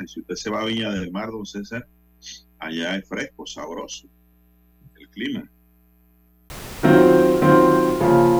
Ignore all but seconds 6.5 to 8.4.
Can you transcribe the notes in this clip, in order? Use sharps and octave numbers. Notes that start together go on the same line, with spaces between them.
D#3 F#3 C4 F4 C5
D#3 F#3 C4 F4 C5
C#3 F3 A#3 F4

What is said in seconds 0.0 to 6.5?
Y si usted se va a Viña del Mar, don César, allá es fresco, sabroso el clima.